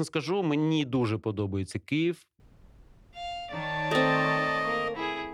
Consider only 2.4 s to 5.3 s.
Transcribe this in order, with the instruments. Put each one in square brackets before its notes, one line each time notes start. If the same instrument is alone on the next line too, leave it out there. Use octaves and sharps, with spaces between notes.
[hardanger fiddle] F5
[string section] D#3 C#5 [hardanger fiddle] D5 A5
[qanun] A3 C4 [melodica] D#5
[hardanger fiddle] A#3 A#4
E4 G#4